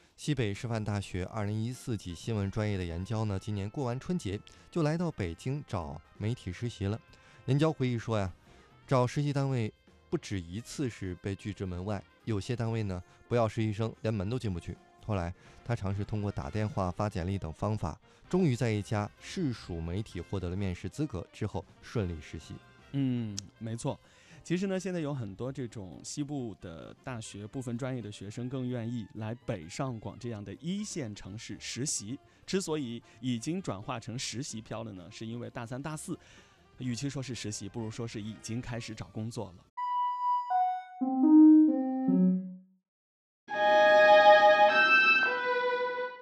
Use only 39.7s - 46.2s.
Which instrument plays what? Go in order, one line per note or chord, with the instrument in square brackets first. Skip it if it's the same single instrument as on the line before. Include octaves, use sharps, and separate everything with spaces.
[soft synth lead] B5
F#5
C4
D#4
C4
F#3
[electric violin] D#5 G#5
E6 G6
B4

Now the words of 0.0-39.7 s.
西北师范大学二零一四级新闻专业的严娇呢，今年过完春节就来到北京找媒体实习了。严娇回忆说呀，找实习单位不止一次是被拒之门外，有些单位呢不要实习生，连门都进不去。后来他尝试通过打电话、发简历等方法，终于在一家市属媒体获得了面试资格，之后顺利实习。嗯，没错。其实呢，现在有很多这种西部的大学部分专业的学生更愿意来北上广这样的一线城市实习。之所以已经转化成实习漂了呢，是因为大三、大四，与其说是实习，不如说是已经开始找工作了。